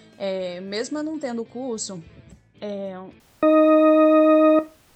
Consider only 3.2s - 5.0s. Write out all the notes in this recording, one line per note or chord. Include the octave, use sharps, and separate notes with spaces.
D#4 D#5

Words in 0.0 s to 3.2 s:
é, mesmo não tendo curso, é,